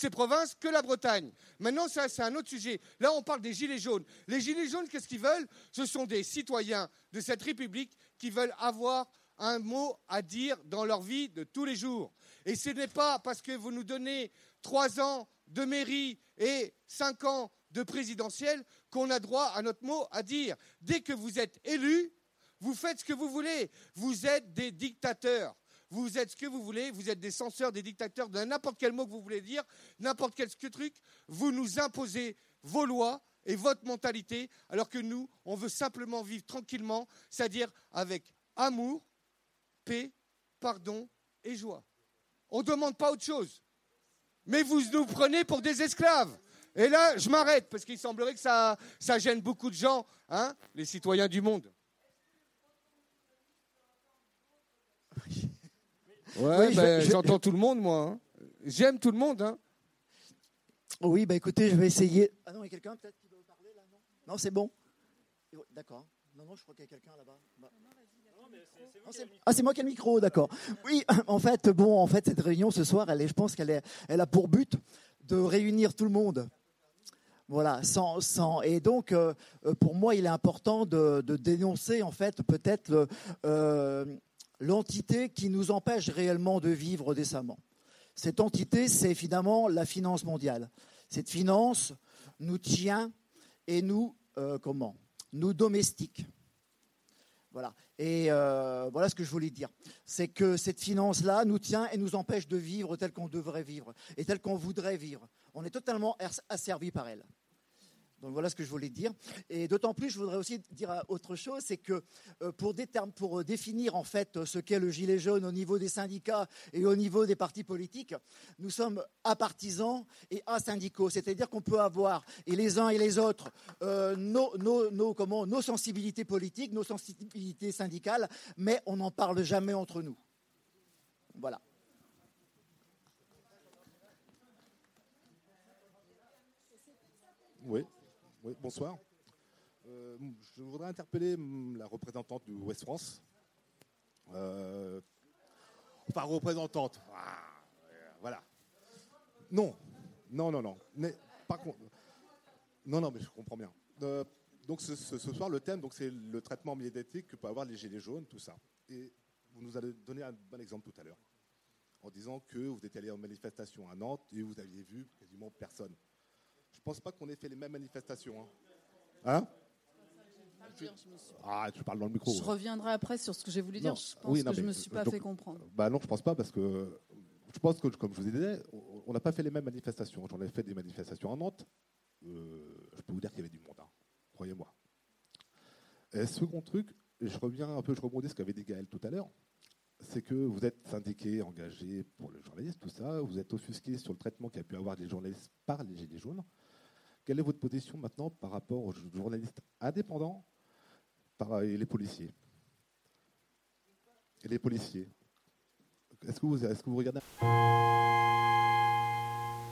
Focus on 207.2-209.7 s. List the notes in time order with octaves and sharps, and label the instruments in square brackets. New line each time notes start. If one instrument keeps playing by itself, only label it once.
[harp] A#2 [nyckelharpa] G#5 C6